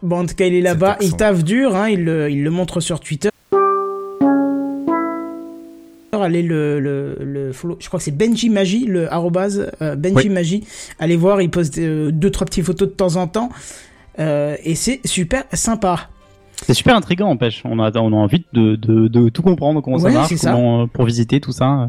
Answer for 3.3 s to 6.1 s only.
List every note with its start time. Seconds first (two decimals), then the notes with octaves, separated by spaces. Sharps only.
3.52 G4
4.21 C#4
4.88 E4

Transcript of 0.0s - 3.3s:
Bon, en tout cas, il est là-bas. Il taffe dur, hein. Il le, il le montre sur Twitter.